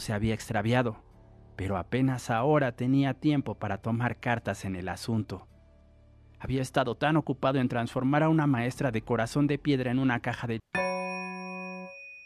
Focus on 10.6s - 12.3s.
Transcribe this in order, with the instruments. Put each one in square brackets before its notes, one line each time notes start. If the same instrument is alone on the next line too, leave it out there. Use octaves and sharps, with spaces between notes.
[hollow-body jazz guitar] F#3 [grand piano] C#5 A6 [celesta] F#5 B5 C#7 [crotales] D#7